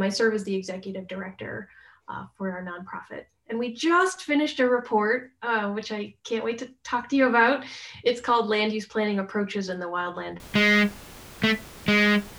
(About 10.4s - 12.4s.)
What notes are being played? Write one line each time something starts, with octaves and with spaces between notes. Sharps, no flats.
G#3
A3
G#3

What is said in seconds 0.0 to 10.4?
I serve as the executive director uh, for our nonprofit. And we just finished a report uh, which i can't wait to talk to you about. It's called land use planning approaches in the wildland